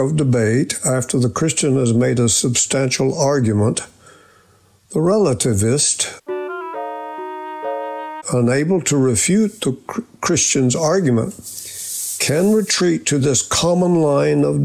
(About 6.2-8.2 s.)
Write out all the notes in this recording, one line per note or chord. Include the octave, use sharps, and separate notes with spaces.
D4 F#4
F4
E4
D#4 A4 C#5 F5
F#4
A4 C#5 F5